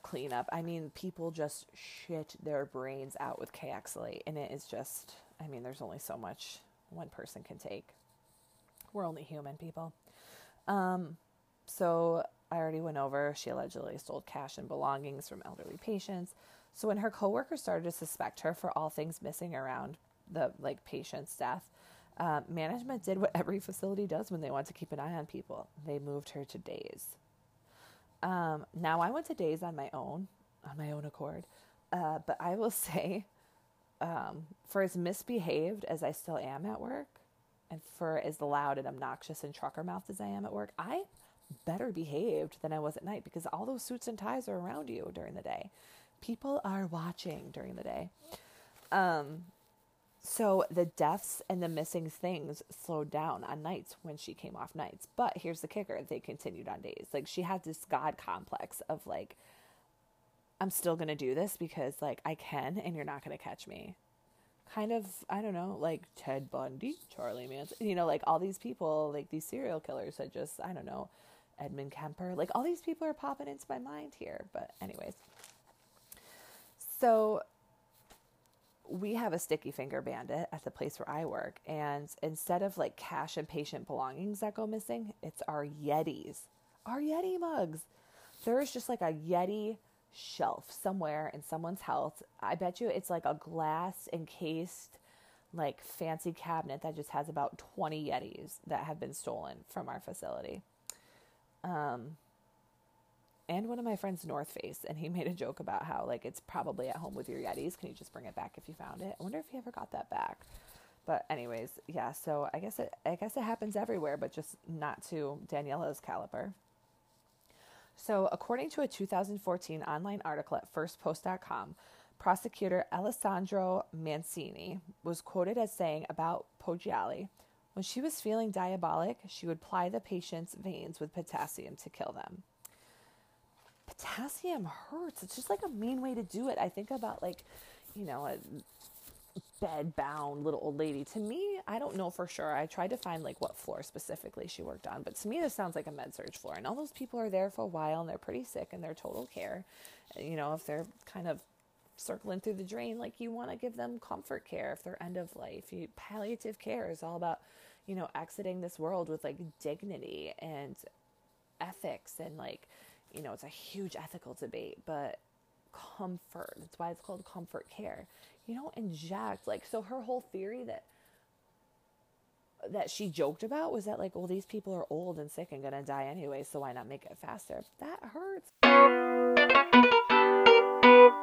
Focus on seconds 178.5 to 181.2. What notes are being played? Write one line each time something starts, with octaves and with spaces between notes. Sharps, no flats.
B3 C#4 F4 C#5
D4 D5
C5
C#4 C#5
B3 B4
B4
A#4
B3 D4 G4 A4
A#4
B3 B4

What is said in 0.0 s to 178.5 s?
cleanup. I mean, people just shit their brains out with Kayexalate, and it is just, I mean, there's only so much one person can take. We're only human people. Um, so I already went over. She allegedly stole cash and belongings from elderly patients. So when her coworkers started to suspect her for all things missing around the like patient's death, uh, management did what every facility does when they want to keep an eye on people. They moved her to days. Um, now I went to days on my own, on my own accord, uh, but I will say, um, for as misbehaved as I still am at work, and for as loud and obnoxious and trucker mouthed as I am at work, I better behaved than I was at night because all those suits and ties are around you during the day people are watching during the day. Um, so the deaths and the missing things slowed down on nights when she came off nights. But here's the kicker they continued on days. Like she had this God complex of like, I'm still going to do this because like I can and you're not going to catch me. Kind of, I don't know, like Ted Bundy, Charlie Manson, you know, like all these people, like these serial killers that just, I don't know, Edmund Kemper, like all these people are popping into my mind here. But, anyways. So we have a sticky finger bandit at the place where I work, and instead of like cash and patient belongings that go missing, it's our Yetis, our Yeti mugs. There's just like a Yeti shelf somewhere in someone's house. I bet you it's like a glass encased, like fancy cabinet that just has about 20 Yetis that have been stolen from our facility. Um, and one of my friends North Face, and he made a joke about how like it's probably at home with your Yetis. Can you just bring it back if you found it? I wonder if he ever got that back. But anyways, yeah. So I guess it I guess it happens everywhere, but just not to Daniela's caliber. So according to a 2014 online article at FirstPost.com, prosecutor Alessandro Mancini was quoted as saying about Poggiali, when she was feeling diabolic, she would ply the patient's veins with potassium to kill them potassium hurts. It's just like a mean way to do it. I think about like, you know, a bed bound little old lady. To me, I don't know for sure. I tried to find like what floor specifically she worked on, but to me, this sounds like a med surg floor. And all those people are there for a while and they're pretty sick and they're total care. You know, if they're kind of circling through the drain, like you want to give them comfort care if they're end of life. You, palliative care is all about, you know, exiting this world with like dignity and ethics and like you know, it's a huge ethical debate, but comfort, that's why it's called comfort care. You don't inject like so her whole theory that that she joked about was that like, well, these people are old and sick and gonna die anyway, so why not make it faster? That hurts.